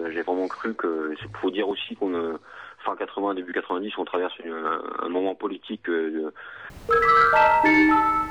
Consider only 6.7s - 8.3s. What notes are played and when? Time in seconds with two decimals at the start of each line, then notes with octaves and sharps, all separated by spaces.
6.89 A#4 E6 G#6
7.02 D6 E6 B6
7.17 F6 G6
7.33 D#5 A5 A#5 B6 E7
7.64 D#4 G4 A6 C#7
7.89 A5 E6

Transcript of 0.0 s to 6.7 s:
J'ai vraiment cru que il faut dire aussi qu'on euh, fin 80 début 90 on traverse un, moment politique euh,